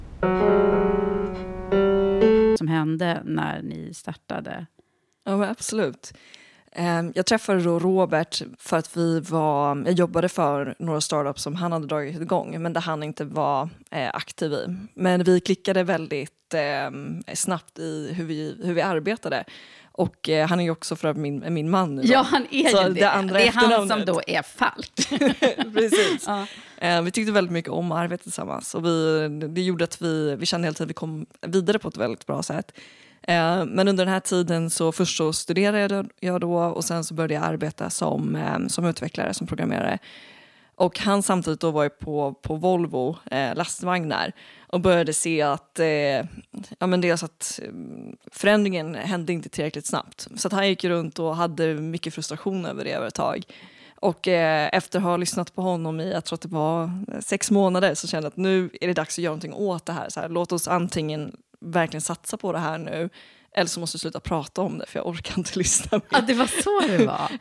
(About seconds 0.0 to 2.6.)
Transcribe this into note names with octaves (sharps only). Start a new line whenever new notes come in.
F#3
G#3
G3
F#3
G3
A3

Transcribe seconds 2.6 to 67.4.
som hände när ni startade. Ja, absolut. Ehm, Jag träffade då Robert för att vi var, jag jobbade för några startups som han hade dragit igång, men där han inte var eh, aktiv i. Men vi klickade väldigt eh, snabbt i hur vi, hur vi arbetade. Och eh, han är ju också för min, min man nu. Ja, han är Så ju det det. andra det är han som då är Falk. Precis. Ja. Eh, vi tyckte väldigt mycket om arbeta tillsammans och vi, det gjorde att vi, vi kände hela tiden att vi kom vidare på ett väldigt bra sätt. Eh, men under den här tiden så först så studerade jag då och sen så började jag arbeta som, eh, som utvecklare, som programmerare. Och han samtidigt då var ju på, på Volvo eh, lastvagnar och började se att, eh, ja, men dels att eh, förändringen hände inte tillräckligt snabbt. Så att han gick runt och hade mycket frustration över det över ett tag. Och eh, efter att ha lyssnat på honom i, jag tror att det var sex månader, så kände jag att nu är det dags att göra någonting åt det här. Så här låt oss antingen verkligen satsa på det här nu, eller så måste vi sluta prata om det, för jag orkar inte lyssna mer. Ja, det var så det var.